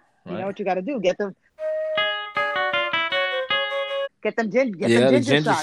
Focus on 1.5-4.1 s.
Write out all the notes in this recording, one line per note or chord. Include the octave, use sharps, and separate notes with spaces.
D#5
G#4
G#4 D5
F#4
F4
E4
F#4 C#5
C5
G#4 C#5
C#5
C#5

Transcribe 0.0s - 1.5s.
Right. You know what you got to do? Get them,